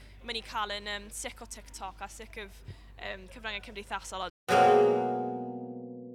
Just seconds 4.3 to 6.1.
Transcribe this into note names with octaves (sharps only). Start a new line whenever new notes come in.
B2 F#3 G#3 A#3 C4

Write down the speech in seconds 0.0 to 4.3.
mynd i cael yn um, sic o TikTok a sic o um, cyfryngau cymdeithasol.